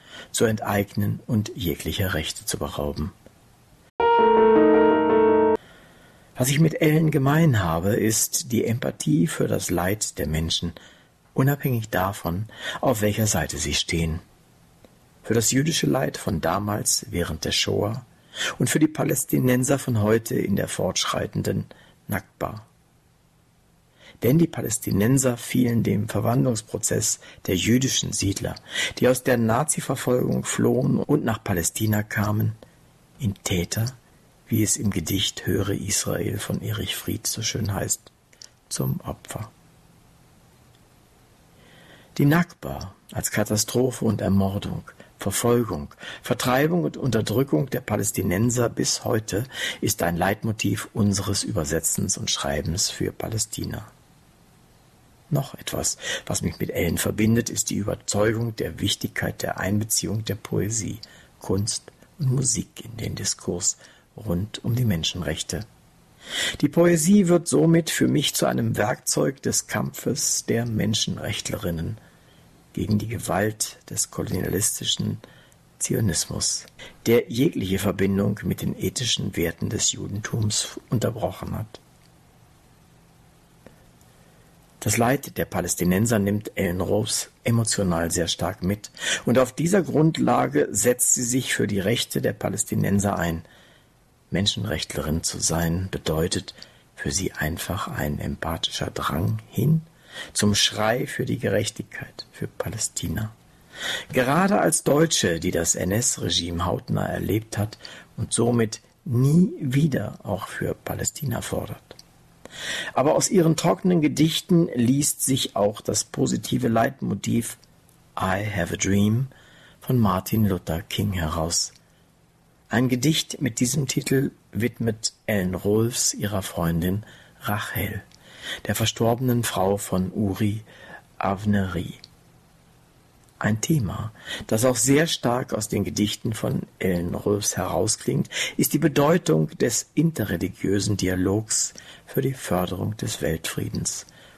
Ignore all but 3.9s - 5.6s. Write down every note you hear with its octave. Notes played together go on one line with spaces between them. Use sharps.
A#4
A3
A3
D#4
A#4
A3
A3
D#4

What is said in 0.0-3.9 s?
zu enteignen und jeglicher Rechte zu berauben.